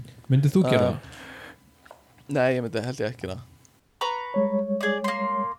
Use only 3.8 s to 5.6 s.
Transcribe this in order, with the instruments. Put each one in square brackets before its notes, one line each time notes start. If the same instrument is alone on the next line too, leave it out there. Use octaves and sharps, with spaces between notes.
[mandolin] B4 A#5 C#6
[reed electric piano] G3 G#3 C#5
[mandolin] G#4 D5
A#3 C6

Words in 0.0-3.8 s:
Myndið þú gera Uh, það? nei, ég myndi held ég ekki það